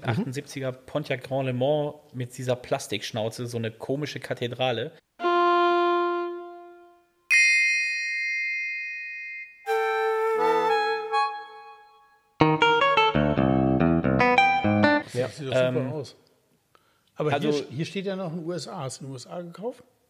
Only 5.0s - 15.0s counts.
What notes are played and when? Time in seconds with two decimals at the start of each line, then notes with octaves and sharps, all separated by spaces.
5.20 F4
7.31 A#6 C7 D#7
9.68 A4 G5
10.37 E3 B3 A5
10.69 G#5
11.13 G#5 C#6
12.41 D#3
12.62 A#4
12.81 C#5
12.97 A4
13.15 D2
13.38 C2
13.80 E2
14.04 C2
14.20 B3
14.38 G5
14.64 G#2
14.84 D4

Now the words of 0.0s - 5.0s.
78er Pontiac Grand Le Mans mit dieser Plastikschnauze, so eine komische Kathedrale.